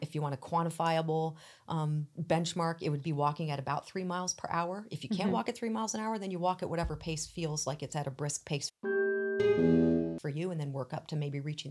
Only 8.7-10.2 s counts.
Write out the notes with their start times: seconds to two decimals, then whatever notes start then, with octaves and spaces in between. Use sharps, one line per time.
8.83 A3 G4 G6
9.40 G#4
9.57 E2